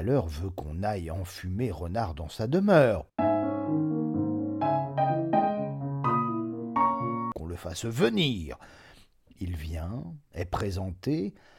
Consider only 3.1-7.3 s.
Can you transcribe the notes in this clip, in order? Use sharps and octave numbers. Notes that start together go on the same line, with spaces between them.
G#2 E5 G#5
C#4
D#3
A#3
G#2
C#4
C#3 E5 G#5
C#3
D#5 G5
E3
G#3 D#5 G5
C#3
C#3
A#2 B5 D#6
E4
A#3
C#4 A#5 C#6
A#2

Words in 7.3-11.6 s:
qu'on le fasse venir. Il vient, est présenté,